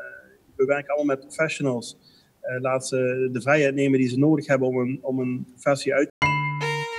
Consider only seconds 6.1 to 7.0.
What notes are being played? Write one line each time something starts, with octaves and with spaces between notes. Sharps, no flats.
D3 B5 C7 E7
A#4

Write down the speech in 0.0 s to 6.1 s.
we werken allemaal met professionals. Laat ze de vrijheid nemen die ze nodig hebben om een, om een professie uit